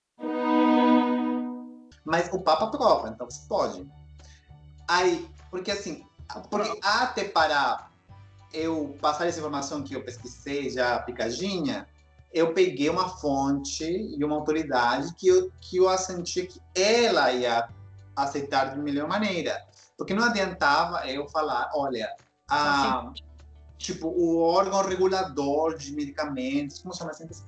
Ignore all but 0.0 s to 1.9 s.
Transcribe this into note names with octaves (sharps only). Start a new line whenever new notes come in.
B3 D#4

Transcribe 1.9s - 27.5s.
Mas o Papa aprova, então você pode. Aí, porque assim, porque até para eu passar essa informação que eu pesquisei já picadinha, eu peguei uma fonte e uma autoridade que eu, que eu senti que ela ia aceitar de melhor maneira. Porque não adiantava eu falar, olha, a, tipo, o órgão regulador de medicamentos, como chama assim?